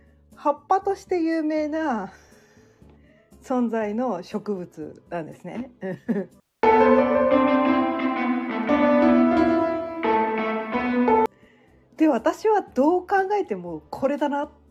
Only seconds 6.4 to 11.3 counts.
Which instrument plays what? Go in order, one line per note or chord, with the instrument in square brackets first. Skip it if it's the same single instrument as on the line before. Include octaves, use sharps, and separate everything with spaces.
[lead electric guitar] B3 [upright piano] A4
[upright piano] C5
D5
C5
[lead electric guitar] C4 [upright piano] D4
[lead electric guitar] C4
[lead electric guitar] C4 [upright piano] E4
[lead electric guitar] C4
B3
A3
[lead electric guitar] B3 [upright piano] D4
[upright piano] E4
F4
E4
[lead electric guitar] A3 [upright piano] A4
[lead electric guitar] A3
[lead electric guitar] B3 [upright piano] B4
[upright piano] A4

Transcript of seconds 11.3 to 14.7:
で私はどう考えてもこれだな